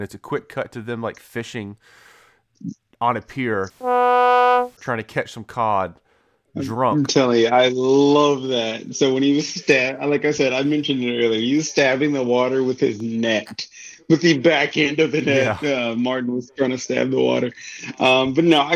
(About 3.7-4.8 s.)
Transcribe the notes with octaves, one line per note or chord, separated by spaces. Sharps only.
B3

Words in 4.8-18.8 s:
trying to catch some cod, I'm telling you, I love that. So when he was stab, like I said, I mentioned it earlier. He was stabbing the water with his net, with the back end of the net. Uh, Martin was trying to stab the water. Um, but no, I